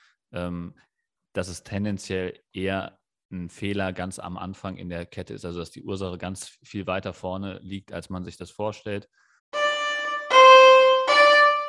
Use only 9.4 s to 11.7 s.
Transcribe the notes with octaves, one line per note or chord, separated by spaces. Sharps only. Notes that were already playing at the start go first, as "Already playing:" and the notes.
D5
C5
D5